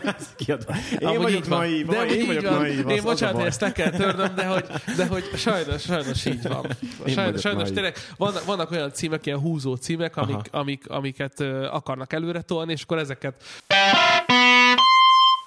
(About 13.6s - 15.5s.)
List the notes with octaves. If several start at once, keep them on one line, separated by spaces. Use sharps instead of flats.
D5 G5
E4 F4
B3
C6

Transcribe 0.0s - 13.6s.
Kiadó. Én Amúgy vagyok naív, de én így vagyok van. naív. Én bocsánat, hogy ezt le kell törnöm, de hogy, de hogy sajnos, sajnos így van. vagyok Sajnos, sajnos naív. tényleg vannak, vannak olyan címek, ilyen húzó címek, amik, Aha. amik, amiket ö, akarnak előre tolni, és akkor ezeket